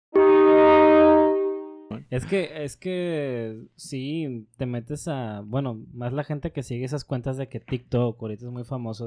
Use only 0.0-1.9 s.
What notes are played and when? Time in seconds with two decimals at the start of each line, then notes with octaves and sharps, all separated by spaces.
0.16 D#4 G4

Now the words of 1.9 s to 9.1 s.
Es que, es que sí, te metes a. Bueno, más la gente que sigue esas cuentas de que TikTok ahorita es muy famoso